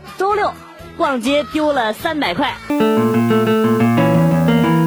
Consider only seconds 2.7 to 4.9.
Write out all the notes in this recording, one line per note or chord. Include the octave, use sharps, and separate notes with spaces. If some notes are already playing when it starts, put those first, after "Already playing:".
Already playing: D4
A3
A#2
A#2
A3
A3
A#2
A#2
E3 C#4
E2
E2
A#3
E3